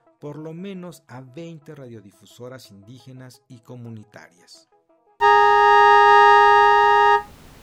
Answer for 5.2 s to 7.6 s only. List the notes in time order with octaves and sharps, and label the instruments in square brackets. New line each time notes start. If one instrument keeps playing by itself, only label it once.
[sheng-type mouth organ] G#4 A#5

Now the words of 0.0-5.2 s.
por lo menos a 20 radiodifusoras indígenas y comunitarias.